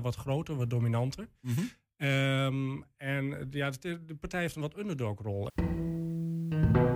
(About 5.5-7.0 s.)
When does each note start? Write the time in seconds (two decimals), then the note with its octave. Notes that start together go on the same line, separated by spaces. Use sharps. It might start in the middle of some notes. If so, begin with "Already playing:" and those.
5.58 E3
6.51 D#3
6.63 A2
6.74 B2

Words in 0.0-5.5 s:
wat groter, wat dominanter. Mm -hmm. um, en ja, de, de, partij heeft een wat underdog-rol.